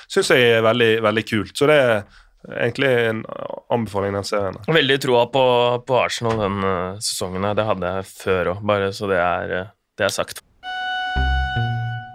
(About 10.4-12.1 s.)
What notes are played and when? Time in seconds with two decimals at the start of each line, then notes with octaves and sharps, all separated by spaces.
10.64 F#5
11.16 C2
11.56 A#2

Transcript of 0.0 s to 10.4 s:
syns jeg er veldig, veldig kult. Så det er egentlig en anbefaling, den serien. Veldig troa på, på Arsenal den eh, sesongen. Det hadde jeg før òg, bare så det er, eh, det er sagt.